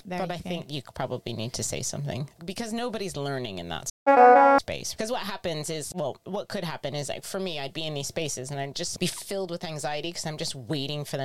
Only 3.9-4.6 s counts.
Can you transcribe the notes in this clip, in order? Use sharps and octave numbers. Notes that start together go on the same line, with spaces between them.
C#4
B3
C#4